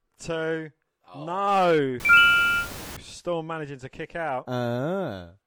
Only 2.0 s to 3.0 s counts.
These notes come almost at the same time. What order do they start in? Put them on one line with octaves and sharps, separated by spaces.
D7 F6 E7 F#7